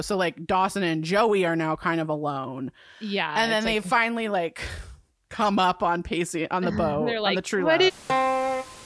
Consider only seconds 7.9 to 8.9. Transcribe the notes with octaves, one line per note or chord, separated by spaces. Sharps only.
C4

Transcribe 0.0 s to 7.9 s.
So like Dawson and Joey are now kind of alone, yeah. and then it's they like- finally like come up on Pacey on the boat. They're on like, the True "What Love.